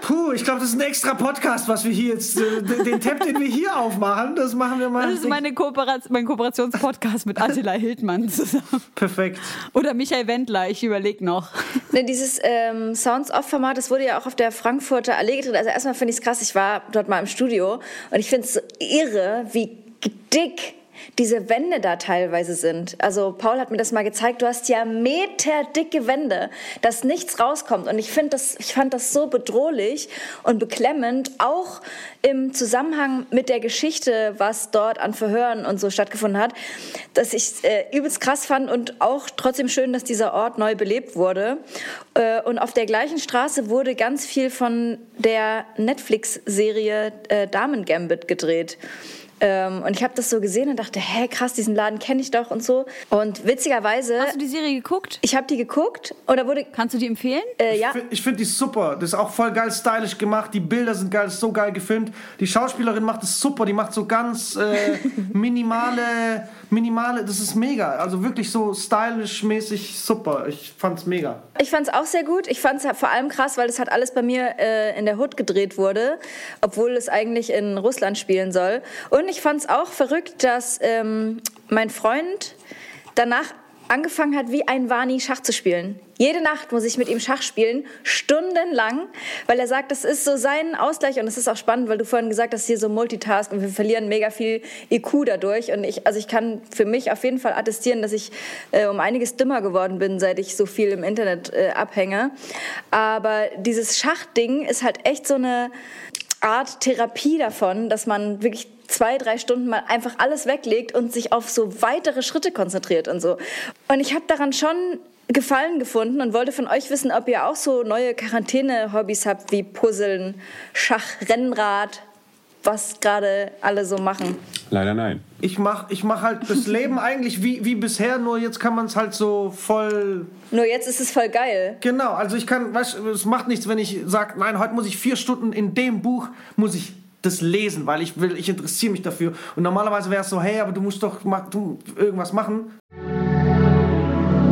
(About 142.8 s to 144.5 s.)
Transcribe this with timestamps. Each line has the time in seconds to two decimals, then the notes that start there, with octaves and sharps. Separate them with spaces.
142.89 E2 D3 F#3 F#4 A4
143.25 E4 G#4
143.63 E2 D3 F#3 C#4 E4
144.00 B3 D4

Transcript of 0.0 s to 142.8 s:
Puh, ich glaube, das ist ein extra Podcast, was wir hier jetzt, äh, den, Tab, den wir hier aufmachen, das machen wir mal. Das ist meine Kooperation, mein Kooperationspodcast mit Attila Hildmann zusammen. Perfekt. Oder Michael Wendler, ich überlege noch. Ne, dieses ähm, Sounds-Off-Format, das wurde ja auch auf der Frankfurter Allee gedreht. Also erstmal finde ich es krass, ich war dort mal im Studio und ich finde es so irre, wie dick diese Wände da teilweise sind. Also Paul hat mir das mal gezeigt, du hast ja meterdicke Wände, dass nichts rauskommt. Und ich finde das, ich fand das so bedrohlich und beklemmend, auch im Zusammenhang mit der Geschichte, was dort an Verhören und so stattgefunden hat, dass ich äh, übelst krass fand und auch trotzdem schön, dass dieser Ort neu belebt wurde. Äh, und auf der gleichen Straße wurde ganz viel von der Netflix-Serie äh, Damen Gambit gedreht. Ähm, und ich habe das so gesehen und dachte, hä, krass, diesen Laden kenne ich doch und so. Und witzigerweise. Hast du die Serie geguckt? Ich habe die geguckt oder wurde. Kannst du die empfehlen? Äh, ja. Ich finde find die super. Das ist auch voll geil stylisch gemacht. Die Bilder sind geil, ist so geil gefilmt. Die Schauspielerin macht es super. Die macht so ganz äh, minimale, minimale. Das ist mega. Also wirklich so stylisch mäßig super. Ich fand's mega. Ich fand's auch sehr gut. Ich fand's vor allem krass, weil das hat alles bei mir äh, in der Hood gedreht wurde, obwohl es eigentlich in Russland spielen soll. Und ich fand's auch verrückt, dass ähm, mein Freund danach angefangen hat, wie ein Wani Schach zu spielen. Jede Nacht muss ich mit ihm Schach spielen, stundenlang, weil er sagt, das ist so sein Ausgleich und es ist auch spannend, weil du vorhin gesagt hast, hier so Multitask und wir verlieren mega viel IQ dadurch und ich, also ich kann für mich auf jeden Fall attestieren, dass ich äh, um einiges dümmer geworden bin, seit ich so viel im Internet äh, abhänge. Aber dieses Schachding ist halt echt so eine Art Therapie davon, dass man wirklich zwei, drei Stunden mal einfach alles weglegt und sich auf so weitere Schritte konzentriert und so. Und ich habe daran schon Gefallen gefunden und wollte von euch wissen, ob ihr auch so neue Quarantäne-Hobbys habt, wie Puzzeln, Schach, Rennrad, was gerade alle so machen. Leider nein. Ich mach, ich mach halt das Leben eigentlich wie, wie bisher, nur jetzt kann man es halt so voll. Nur jetzt ist es voll geil. Genau, also ich kann, weißt du, es macht nichts, wenn ich sage, nein, heute muss ich vier Stunden in dem Buch, muss ich das lesen, weil ich will, ich interessiere mich dafür. Und normalerweise wäre es so, hey, aber du musst doch mach, du, irgendwas machen.